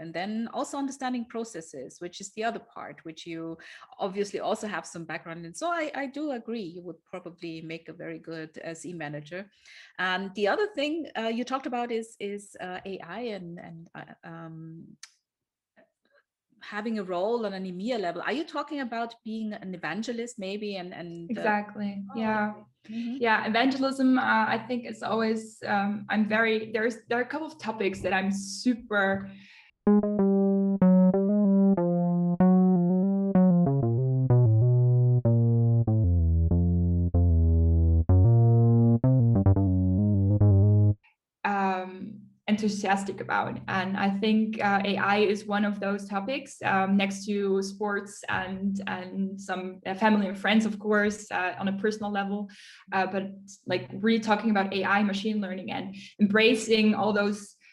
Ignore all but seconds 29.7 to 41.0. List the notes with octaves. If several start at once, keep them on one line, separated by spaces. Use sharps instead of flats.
G#3
G#3
G3
F#3
G3
G#3
G3
F3
F#3
F3
F#3
G3
F#3
F3
C#3
A#2
C3
B2
A2
B2
A#2
A2
F2
E2
F2
F2
E2
F#2
A#2
C3
A#2
G2
G2
G2
F#2
G#2
G2
G#2
G#2
G2
G#2